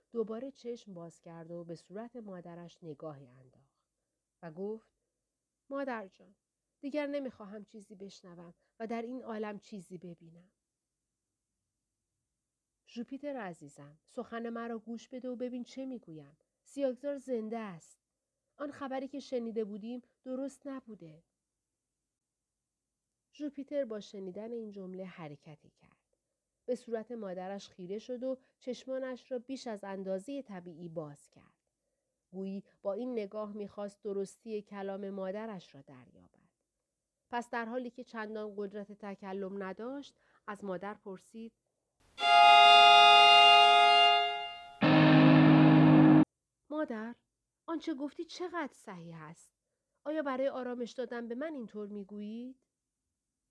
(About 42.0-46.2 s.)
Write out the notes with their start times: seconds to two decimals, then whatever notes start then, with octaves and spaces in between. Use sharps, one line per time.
42.21 G#4 F5
44.83 G2 D3 D#3 C4 D#4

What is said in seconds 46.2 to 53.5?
مادر آنچه گفتی چقدر صحیح است آیا برای آرامش دادن به من اینطور می‌گویید